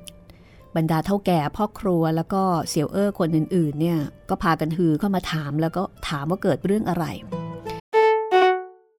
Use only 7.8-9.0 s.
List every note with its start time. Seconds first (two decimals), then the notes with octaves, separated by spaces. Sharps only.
7.94 A4
8.32 F#4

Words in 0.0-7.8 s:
บรรดาเท่าแก่พ่อครัวแล้วก็เสี่ยวเอ้อคนอื่นๆเนี่ยก็พากันฮือเข้ามาถามแล้วก็ถามว่าเกิดเรื่องอะไร